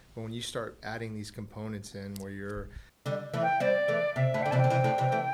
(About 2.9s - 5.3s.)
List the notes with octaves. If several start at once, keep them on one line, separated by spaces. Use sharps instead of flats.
D3 G3
E3 A3
G5
G3 C4 D5
E3 A3
C3 E5
A2 D3
G5
D3
C3 E3 A5
G5
D3
C3 E3
A2 D3
C3 E3
E3 A3